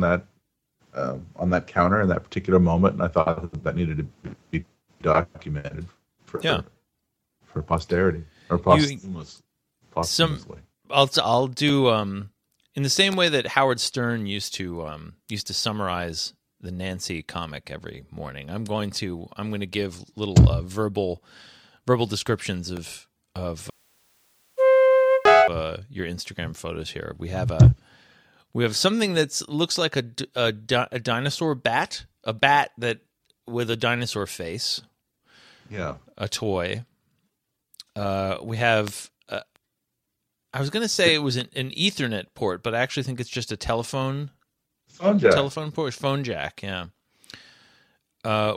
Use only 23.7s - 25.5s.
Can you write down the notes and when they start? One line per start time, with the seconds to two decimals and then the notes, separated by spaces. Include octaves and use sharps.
24.58 C5
25.25 G#4 E5 F#5